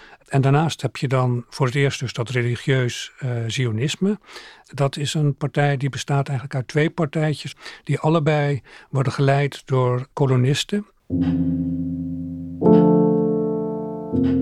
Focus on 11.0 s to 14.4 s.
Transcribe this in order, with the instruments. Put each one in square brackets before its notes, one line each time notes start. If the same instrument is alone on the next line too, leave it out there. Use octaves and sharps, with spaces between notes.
[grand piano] F2 C#3 E3
D3 F3 A3
F2 C3 F3 A#3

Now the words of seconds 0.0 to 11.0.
En daarnaast heb je dan voor het eerst dus dat religieus uh, zionisme. Dat is een partij die bestaat eigenlijk uit twee partijtjes... die allebei worden geleid door kolonisten...